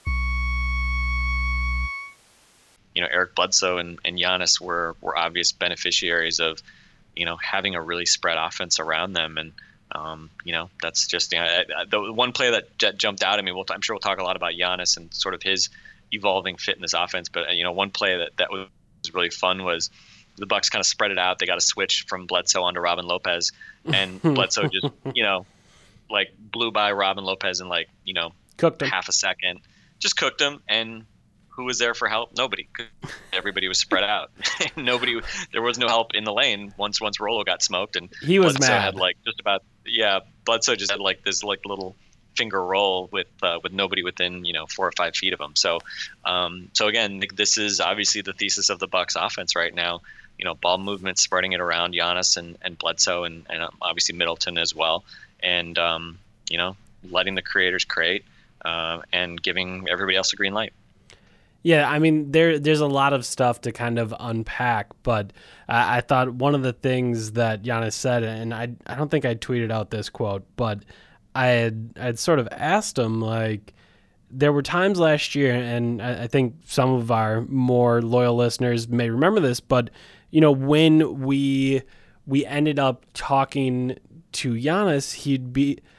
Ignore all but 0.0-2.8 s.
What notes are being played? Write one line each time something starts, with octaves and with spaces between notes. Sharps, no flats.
B1 C#6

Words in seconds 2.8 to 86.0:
you know, Eric Bledsoe and, and Giannis were were obvious beneficiaries of, you know, having a really spread offense around them and. Um, you know, that's just you know, the one play that j- jumped out at me. We'll, I'm sure we'll talk a lot about Giannis and sort of his evolving fit in this offense. But uh, you know, one play that that was really fun was the Bucks kind of spread it out. They got a switch from Bledsoe onto Robin Lopez, and Bledsoe just you know like blew by Robin Lopez in like you know Cooked him. half a second, just cooked him. And who was there for help? Nobody. Everybody was spread out. Nobody. There was no help in the lane once once Rolo got smoked, and He was Bledsoe mad. had like just about yeah. Bledsoe just had like this like little finger roll with uh, with nobody within you know four or five feet of him. So um, so again, this is obviously the thesis of the Bucks offense right now. you know, ball movement, spreading it around Giannis and, and Bledsoe and, and um, obviously Middleton as well. And, um, you know, letting the creators create uh, and giving everybody else a green light. Yeah, I mean there there's a lot of stuff to kind of unpack, but I, thought one of the things that Giannis said, and I I don't think I tweeted out this quote, but I had I had sort of asked him like there were times last year, and I, I think some of our more loyal listeners may remember this, but you know when we we ended up talking to Giannis, he'd be